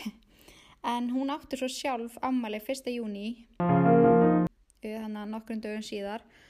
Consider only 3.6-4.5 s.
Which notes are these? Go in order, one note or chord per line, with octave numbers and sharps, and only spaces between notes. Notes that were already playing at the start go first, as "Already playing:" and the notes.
Already playing: F3
C#3
A#3
F3
D#4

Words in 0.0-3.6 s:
en hún átti svo sjálf ammali 1. júni